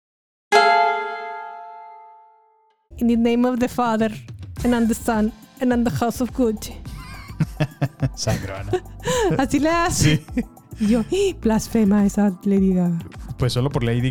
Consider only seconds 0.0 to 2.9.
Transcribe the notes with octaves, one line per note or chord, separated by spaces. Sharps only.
G#4 A4 F5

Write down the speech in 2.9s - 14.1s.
in the name of the Father, and on the Son, and on the House of Gucci. Sangrona. Así le hace. Sí. Y yo, ¡ih! blasfema esa Lady Gaga. Pues solo por Lady